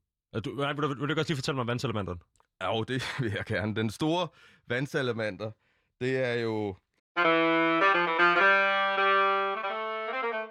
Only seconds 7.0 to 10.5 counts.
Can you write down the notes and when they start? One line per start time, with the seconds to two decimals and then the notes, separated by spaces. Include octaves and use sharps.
7.16 F3
7.23 E3
7.80 G3
7.93 F3
8.05 E3
8.18 F3
8.35 F3
8.39 G3
8.97 G3
9.55 A3
9.62 G3
9.69 A3
10.06 A#3
10.12 C4
10.22 A#3
10.32 A3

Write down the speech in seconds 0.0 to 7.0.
Er du, nej, vil, du, vil du godt lige fortælle mig om vandselementerne? Ja, jo, det vil jeg gerne. Den store vandsalamander, det er jo,